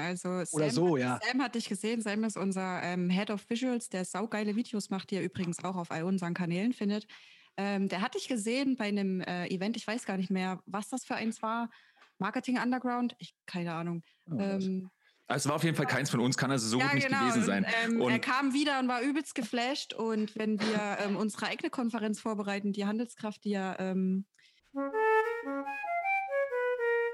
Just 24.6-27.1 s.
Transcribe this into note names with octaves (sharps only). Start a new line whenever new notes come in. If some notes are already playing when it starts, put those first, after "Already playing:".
C#4
A4
A#4
C#4
G#5
F5
G5
C#5
B4
A#4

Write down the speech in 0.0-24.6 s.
Also Sam Oder so, ja. Sam hat dich gesehen. Sam ist unser ähm, Head of Visuals, der saugeile Videos macht, die ihr übrigens auch auf all unseren Kanälen findet. Ähm, der hatte ich gesehen bei einem äh, Event, ich weiß gar nicht mehr, was das für eins war. Marketing Underground? Ich, keine Ahnung. Oh, ähm, also es war auf jeden Fall keins von uns, kann also so ja, gut nicht genau. gewesen sein. Und, ähm, und er kam wieder und war übelst geflasht. Und wenn wir ähm, unsere eigene Konferenz vorbereiten, die Handelskraft, die ja ähm,